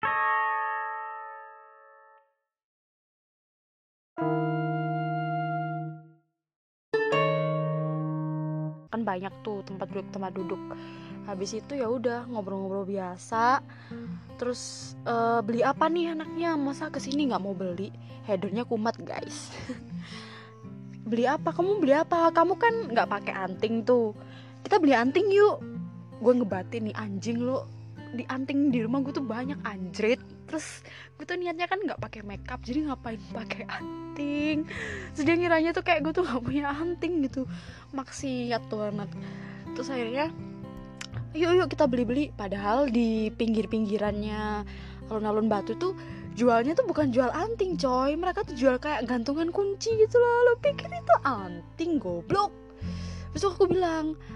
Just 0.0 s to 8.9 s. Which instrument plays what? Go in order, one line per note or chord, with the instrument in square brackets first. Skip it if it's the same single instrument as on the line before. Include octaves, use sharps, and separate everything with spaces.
[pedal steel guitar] A4 C#5 D#5
[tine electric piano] D#3 E4 [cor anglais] F5
[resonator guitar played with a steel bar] A4
[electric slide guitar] D#3 D#4 [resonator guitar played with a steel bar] C#5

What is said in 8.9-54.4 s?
Kan banyak tuh tempat duduk tempat duduk habis itu ya udah ngobrol-ngobrol biasa. Terus uh, beli apa nih anaknya? Masa ke sini nggak mau beli? Headernya kumat guys. Beli apa? Kamu beli apa? Kamu kan nggak pakai anting tuh. Kita beli anting yuk. Gue ngebatin nih anjing lo di anting di rumah gue tuh banyak anjrit. Terus gue tuh niatnya kan nggak pakai makeup jadi ngapain pakai anting? Terus dia ngiranya tuh kayak gue tuh nggak punya anting gitu. Maksiat tuh anak terus akhirnya yuk yuk kita beli beli padahal di pinggir pinggirannya alun-alun batu tuh jualnya tuh bukan jual anting coy. Mereka tuh jual kayak gantungan kunci gitu loh. Lo pikir itu anting goblok? Terus aku bilang,